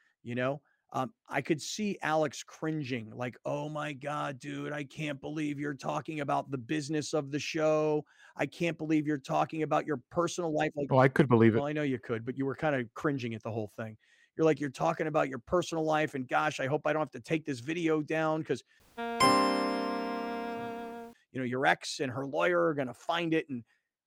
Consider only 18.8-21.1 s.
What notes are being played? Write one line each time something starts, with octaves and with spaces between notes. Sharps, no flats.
A#3
G3 C4 D4 C6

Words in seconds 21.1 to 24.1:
you know your ex and her lawyer are gonna find it. And